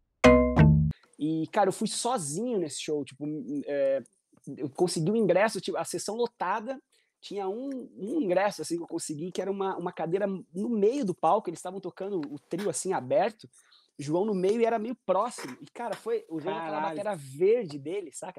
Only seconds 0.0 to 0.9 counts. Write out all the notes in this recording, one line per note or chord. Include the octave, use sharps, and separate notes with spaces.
C2 B3 B4 D#5 C6 C7
A#1 E2 D#3 A3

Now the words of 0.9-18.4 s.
E, cara, eu fui sozinho nesse show, tipo, é, eu consegui o um ingresso, tipo, a sessão lotada, tinha um, um, ingresso assim que eu consegui, que era uma, uma cadeira no meio do palco, eles estavam tocando o trio assim aberto, João no meio e era meio próximo. E, cara, foi usando aquela matéria verde dele, saca?